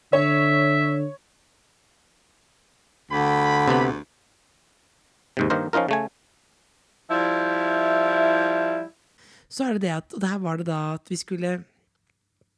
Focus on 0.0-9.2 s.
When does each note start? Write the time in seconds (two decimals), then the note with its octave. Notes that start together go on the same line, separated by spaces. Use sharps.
0.13 D3 C#5 E5
3.11 D2 D3 G5 B5
3.68 C3 B3
5.37 D#2 G#2 C3
5.50 G2 D#3 A#3 D#4 A#4 C5
5.73 F3 C#4 D#4 F4 A#4
5.89 C#3 A3 G#5
7.10 F3 G3 E4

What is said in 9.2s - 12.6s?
Så er det det at Og der var det da at vi skulle